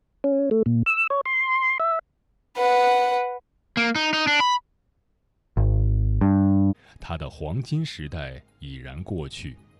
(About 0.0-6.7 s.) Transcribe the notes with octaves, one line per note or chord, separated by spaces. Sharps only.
C#4
A3
A#2
E6
C#5
C6
E5
B4 F#5
A#3
D#4
D#4
D4
B5
G#1
G2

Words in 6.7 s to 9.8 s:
他的黄金时代已然过去。